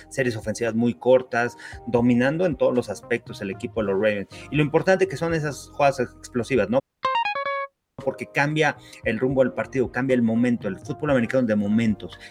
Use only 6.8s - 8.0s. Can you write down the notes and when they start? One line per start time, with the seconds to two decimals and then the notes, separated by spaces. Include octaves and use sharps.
7.05 C5
7.15 A#5
7.25 G#5
7.35 C#5
7.46 C#5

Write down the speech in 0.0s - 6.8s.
series ofensivas muy cortas, dominando en todos los aspectos el equipo de los Ravens. Y lo importante que son esas jugadas explosivas, ¿no?